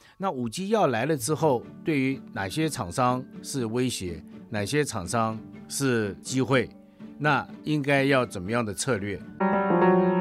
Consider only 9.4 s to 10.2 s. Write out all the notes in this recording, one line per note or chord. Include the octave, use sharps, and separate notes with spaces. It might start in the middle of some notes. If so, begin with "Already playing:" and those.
Already playing: F#3 G3
G3
F3
F#3